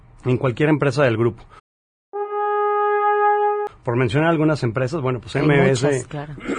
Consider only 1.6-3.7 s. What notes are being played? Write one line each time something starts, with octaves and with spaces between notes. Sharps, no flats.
G#4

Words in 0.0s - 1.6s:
en cualquier empresa del grupo.